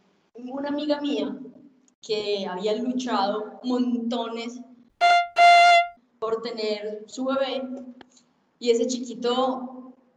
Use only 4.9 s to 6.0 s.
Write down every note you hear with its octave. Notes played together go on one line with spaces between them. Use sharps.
F5
F5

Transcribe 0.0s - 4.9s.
una amiga mía que había luchado montones